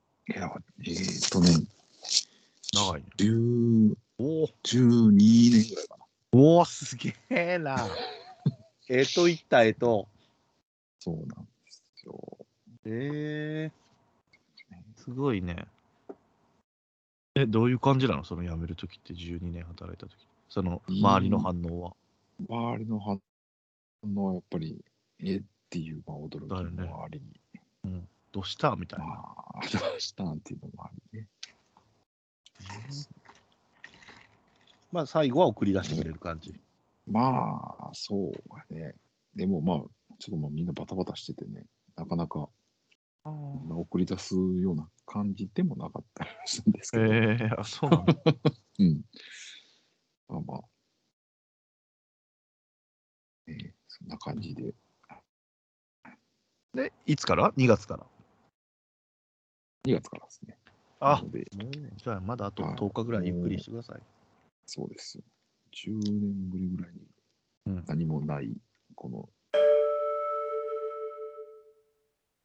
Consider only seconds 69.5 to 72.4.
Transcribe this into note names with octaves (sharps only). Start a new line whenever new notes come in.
A4 D5